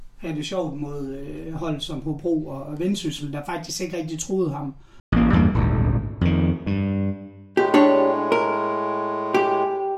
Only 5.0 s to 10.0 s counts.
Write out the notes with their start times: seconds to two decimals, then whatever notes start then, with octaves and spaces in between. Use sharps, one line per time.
5.12 A1 A#3
5.33 E2 G2 G#3 A#3
5.54 D#1 G#1 D2
6.21 F2 D#3
6.66 G2
7.57 A2 G#3 G4
7.74 D4 G4 C#5
8.32 A#4
9.34 G4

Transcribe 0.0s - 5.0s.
have det sjovt mod uh, hold som Hobro og Vendsyssel, der faktisk ikke rigtig troede ham